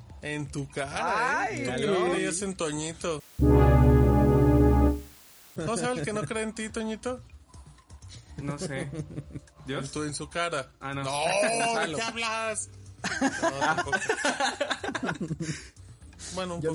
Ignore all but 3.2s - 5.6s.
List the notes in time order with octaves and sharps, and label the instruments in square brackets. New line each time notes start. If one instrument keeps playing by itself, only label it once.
[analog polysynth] C#2 B2 D4 G#4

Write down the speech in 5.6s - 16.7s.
¿No sabes el que no cree en ti, Toñito? No sé. ¿Dios? tu, en su cara. Ah, no. ¿de qué hablas? No, tampoco. Bueno, Yo poco.